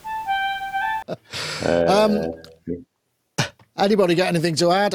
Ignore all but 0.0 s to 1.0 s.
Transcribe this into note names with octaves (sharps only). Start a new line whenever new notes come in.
A5
G5
G5
A5